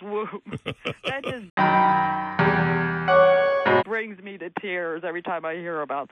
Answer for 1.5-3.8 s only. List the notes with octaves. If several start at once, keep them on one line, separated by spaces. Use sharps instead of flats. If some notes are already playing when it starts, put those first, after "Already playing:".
F#2 D#3 B5
E2 G3
C#5 F#5 D6
G#2 B2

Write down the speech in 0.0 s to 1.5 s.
womb that just